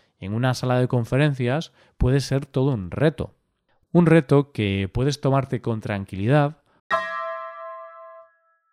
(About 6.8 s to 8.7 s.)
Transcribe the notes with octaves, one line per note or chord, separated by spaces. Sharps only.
E5 C6 D6 E6 G#6 A#6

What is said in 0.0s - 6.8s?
en una sala de conferencias puede ser todo un reto. Un reto que puedes tomarte con tranquilidad